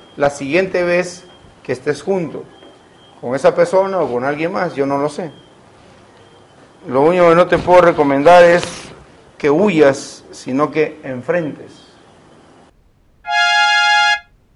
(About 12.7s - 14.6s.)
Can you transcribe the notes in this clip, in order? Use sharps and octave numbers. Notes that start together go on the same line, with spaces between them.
F5 G#5